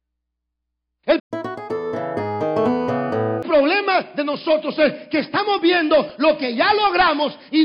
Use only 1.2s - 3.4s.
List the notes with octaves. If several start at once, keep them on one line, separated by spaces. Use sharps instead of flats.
E4
F#4
G#4
E2 A4
C#3 E3
G#2 G#4
D#3
A3
E2 B3
C#3 E3
A2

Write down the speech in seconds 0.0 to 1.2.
El